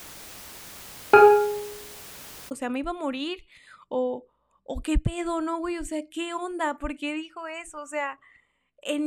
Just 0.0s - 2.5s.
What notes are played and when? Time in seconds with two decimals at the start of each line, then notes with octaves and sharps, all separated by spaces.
1.13 G#4 G#5 F6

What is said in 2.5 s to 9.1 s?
o sea, me iba a morir o, o qué pedo, ¿no, güey? O sea, ¿qué onda? ¿Por qué dijo eso? O sea, en